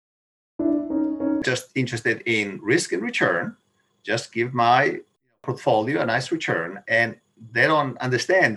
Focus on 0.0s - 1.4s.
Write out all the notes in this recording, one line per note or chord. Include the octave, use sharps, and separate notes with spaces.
D4 E4
C#4 D#4
C#4 D#4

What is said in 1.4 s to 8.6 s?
just interested in risk and return. Just give my portfolio a nice return. And they don't understand